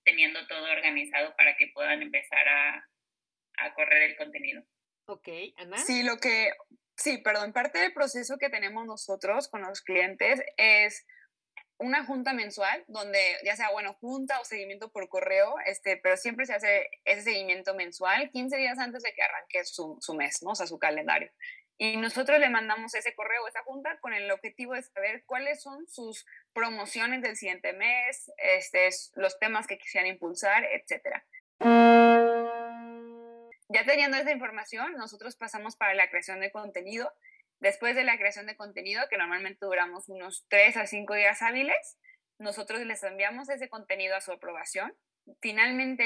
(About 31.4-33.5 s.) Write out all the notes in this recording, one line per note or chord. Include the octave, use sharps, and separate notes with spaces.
A#3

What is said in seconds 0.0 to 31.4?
teniendo todo organizado para que puedan empezar a, a correr el contenido. Ok, Ana. Sí, lo que, sí, perdón, parte del proceso que tenemos nosotros con los clientes es una junta mensual donde ya sea, bueno, junta o seguimiento por correo, este, pero siempre se hace ese seguimiento mensual 15 días antes de que arranque su, su mes, ¿no? O sea, su calendario. Y nosotros le mandamos ese correo, esa junta, con el objetivo de saber cuáles son sus promociones del siguiente mes, este, los temas que quisieran impulsar, etc.